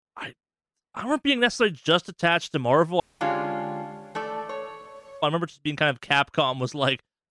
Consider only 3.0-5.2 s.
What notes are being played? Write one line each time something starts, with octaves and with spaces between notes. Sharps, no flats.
D3 G#3 C#4 D4 F4 G4
A3 A4 D5
C#5